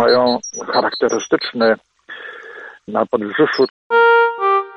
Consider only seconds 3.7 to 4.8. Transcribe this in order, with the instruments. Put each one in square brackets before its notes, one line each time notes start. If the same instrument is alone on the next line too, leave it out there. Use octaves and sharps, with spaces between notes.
[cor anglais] A#4
G4